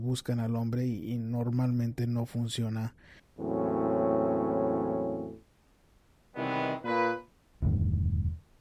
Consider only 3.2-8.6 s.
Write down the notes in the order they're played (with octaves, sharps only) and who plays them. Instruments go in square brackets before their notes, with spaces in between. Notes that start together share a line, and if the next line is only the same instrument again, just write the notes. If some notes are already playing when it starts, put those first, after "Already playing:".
[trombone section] E2 A2 F#3 A#3 C4 C#4
[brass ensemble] C3 D#3 E3 G3 G#3 B3
A#2 B4
[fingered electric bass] E1 D2 G2 D#3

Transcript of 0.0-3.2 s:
buscan al hombre y, normalmente no funciona